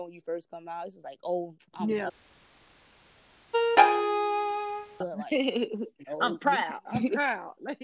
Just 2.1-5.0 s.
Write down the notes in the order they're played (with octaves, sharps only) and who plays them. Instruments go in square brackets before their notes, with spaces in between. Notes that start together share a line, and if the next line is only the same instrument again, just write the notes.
[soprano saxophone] A#4
[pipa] F4 G5 G#5 [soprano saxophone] G#4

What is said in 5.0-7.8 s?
still like, no, oh, I'm proud. I'm proud.